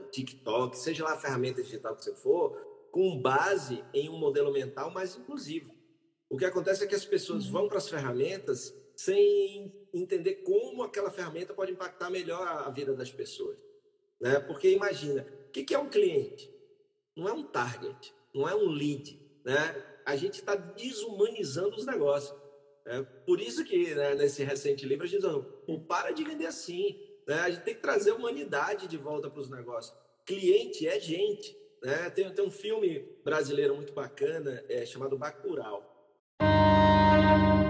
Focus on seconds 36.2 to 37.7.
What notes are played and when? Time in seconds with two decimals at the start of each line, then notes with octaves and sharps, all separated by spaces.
36.41 D2 G2 D#4 C6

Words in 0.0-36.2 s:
TikTok, seja lá a ferramenta digital que você for, com base em um modelo mental mais inclusivo. O que acontece é que as pessoas uhum. vão para as ferramentas sem entender como aquela ferramenta pode impactar melhor a vida das pessoas. Né? Porque imagina, o que é um cliente? Não é um target, não é um lead. Né? A gente está desumanizando os negócios. Né? Por isso que né, nesse recente livro a gente diz, não, para de vender assim. Né? A gente tem que trazer humanidade de volta para os negócios. Cliente é gente. Né? Tem, tem um filme brasileiro muito bacana é, chamado Bacurau.